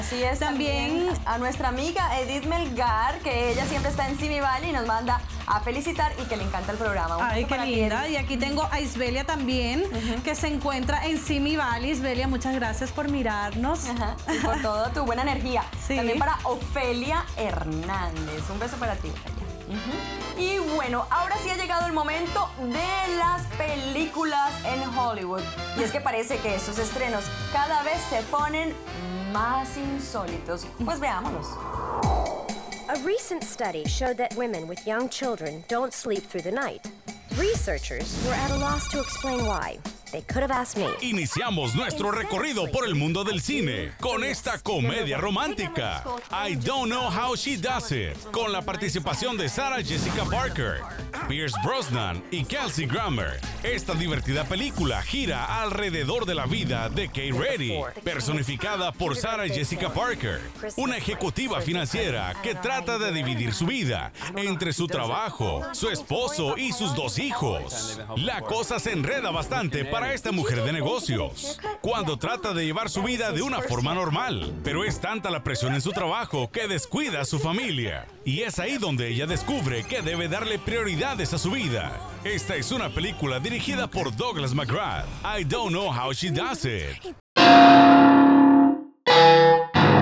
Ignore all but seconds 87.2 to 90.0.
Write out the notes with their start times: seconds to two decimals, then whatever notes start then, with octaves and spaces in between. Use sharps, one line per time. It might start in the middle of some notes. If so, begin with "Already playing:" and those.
87.37 C#4 D#4 F4 C5
89.07 B4 G#5
89.75 G#2 D3 F3 B3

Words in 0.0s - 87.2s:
Así es. También, a nuestra amiga Edith Melgar, que ella siempre está en Simi Valley y nos manda a felicitar y que le encanta el programa. Un Ay, qué ti, linda. Y aquí tengo a Isbelia también, que se encuentra en Simi Valley. Isbelia, muchas gracias por mirarnos. Ajá, y por toda tu buena energía. Sí. También para Ofelia Hernández. Un beso para ti, Ofelia. Ujú. Y bueno, ahora sí ha llegado el momento de las películas en Hollywood. Y es que parece que estos estrenos cada vez se ponen más insólitos. Pues veámoslos. A recent study showed that women with young children don't sleep through the night. Researchers were at a loss to explain why. They could have asked me. Iniciamos nuestro recorrido por el mundo del cine con esta comedia romántica, I Don't Know How She Does It, con la participación de Sarah Jessica Parker, Pierce Brosnan y Kelsey Grammer. Esta divertida película gira alrededor de la vida de Kay Reddy, personificada por Sarah Jessica Parker, una ejecutiva financiera que trata de dividir su vida entre su trabajo, su esposo y sus dos hijos. La cosa se enreda bastante para para esta mujer de negocios, cuando trata de llevar su vida de una forma normal, pero es tanta la presión en su trabajo que descuida a su familia. Y es ahí donde ella descubre que debe darle prioridades a su vida. Esta es una película dirigida por Douglas McGrath. I don't know how she does it.